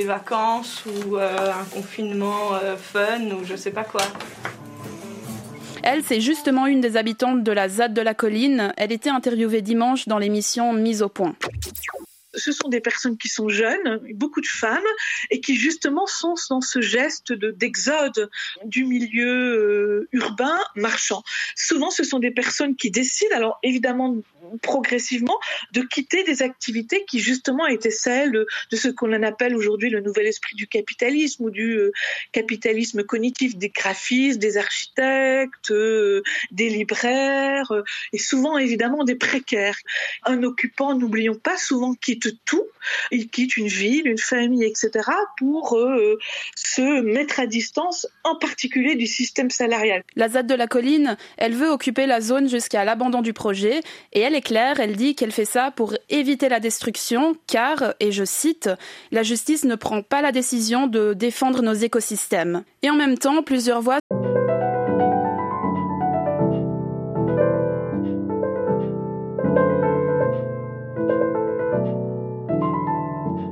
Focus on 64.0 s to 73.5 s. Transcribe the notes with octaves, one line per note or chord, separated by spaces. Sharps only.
B2 G3 C5
B4
C5
E5
F#5
B4
G2 F#3 A3 B4
F#5
G5
A5
B5
C6
F#2 D3 A3 B5
B5
A5
F#5
E5
D5
E2 C3 G3 A4
E2 B2 G3 A4
B4
D5
C5
B4
G2 E3 G3
A4
C5
B4
E2 C3 G3 A4
C5
F#2 D3 A3 B4
C5
B4
A4
B4
B4
B2 A3 C5
A2 E3 A3 B4
C5
C5
A4
B4
B4
B2 F#3 A3 D5
E2 D3 F#3 E5
C6
B5
A5
F#2 E3 A3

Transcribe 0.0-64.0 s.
vacances ou un confinement fun ou je sais pas quoi. Elle, c'est justement une des habitantes de la ZAD de la colline. Elle était interviewée dimanche dans l'émission Mise au point ce sont des personnes qui sont jeunes, beaucoup de femmes, et qui justement sont dans ce geste de d'exode du milieu euh, urbain marchand. Souvent, ce sont des personnes qui décident, alors évidemment progressivement, de quitter des activités qui justement étaient celles de ce qu'on appelle aujourd'hui le nouvel esprit du capitalisme ou du euh, capitalisme cognitif, des graphistes, des architectes, euh, des libraires, et souvent évidemment des précaires. Un occupant, n'oublions pas, souvent quitte tout. Il quitte une ville, une famille, etc. pour euh, se mettre à distance, en particulier du système salarial. La ZAD de la colline, elle veut occuper la zone jusqu'à l'abandon du projet et elle est claire, elle dit qu'elle fait ça pour éviter la destruction car, et je cite, la justice ne prend pas la décision de défendre nos écosystèmes. Et en même temps, plusieurs voix